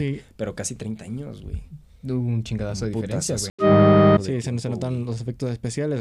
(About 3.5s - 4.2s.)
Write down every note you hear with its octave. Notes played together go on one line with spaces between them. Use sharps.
G#2 D#3 G3 D#5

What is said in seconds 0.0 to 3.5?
Sí, Pero casi 30 años, güey. Hubo un chingadazo de diferencia, güey.